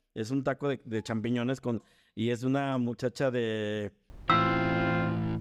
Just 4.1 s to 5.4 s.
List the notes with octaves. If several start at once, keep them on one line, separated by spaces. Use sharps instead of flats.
A2 E3 C4 F4 E6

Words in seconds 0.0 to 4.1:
es un taco de, de champiñones con, y es una muchacha de,